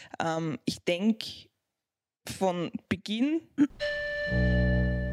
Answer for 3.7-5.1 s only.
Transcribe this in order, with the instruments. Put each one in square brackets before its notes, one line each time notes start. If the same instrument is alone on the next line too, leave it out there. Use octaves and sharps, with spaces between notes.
[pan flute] D5
[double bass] B1